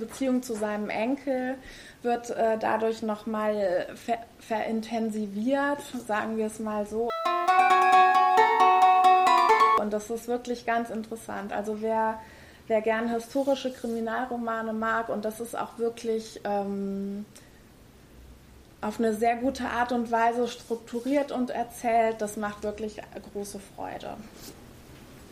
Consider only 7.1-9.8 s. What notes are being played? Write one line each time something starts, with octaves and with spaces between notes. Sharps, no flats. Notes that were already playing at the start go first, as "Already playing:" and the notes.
Already playing: E5
F4
F#4 F#5
G5
F#4 G#5
G#5
F#4 G#5
F#4
A4 A#5
F#4
F#4
F#4
F4 B5
D6
A4 C6
C#6